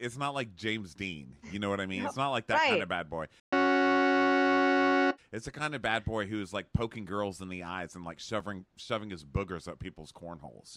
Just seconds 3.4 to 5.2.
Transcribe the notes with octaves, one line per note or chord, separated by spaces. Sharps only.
C#4 F#4